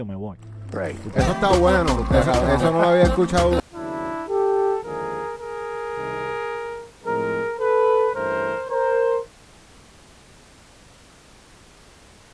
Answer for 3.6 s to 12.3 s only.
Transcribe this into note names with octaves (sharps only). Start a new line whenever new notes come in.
D#2 C#3 F#3 B3 D4 E4
G4 A4
D#2 D3 F3 G#3 G#4 A#4
G#4 A#4
C2 C3 D#3
A2 F3 G#3 C4 G#4 A#4
A4 B4
G2 E3 A3 C#4 A#4 C5
A#4 C5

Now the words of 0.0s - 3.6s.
me voy. Right. Eso está bueno. Eso, eso no lo había escuchado.